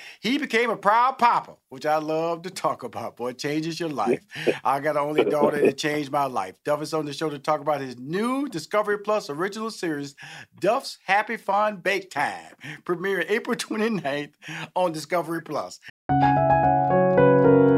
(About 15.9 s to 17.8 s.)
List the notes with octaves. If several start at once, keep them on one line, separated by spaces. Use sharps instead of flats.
C#3 F#5
G#5
C#3 E5
G#5
C#4 F#5
F#3 C#5
C#3 B4
C#3 A#4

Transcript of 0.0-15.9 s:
he became a proud papa, which I love to talk about. Boy, it changes your life. I got an only daughter that changed my life. Duff is on the show to talk about his new Discovery Plus original series, Duff's Happy Fun Bake Time, premiering April 29th on Discovery Plus.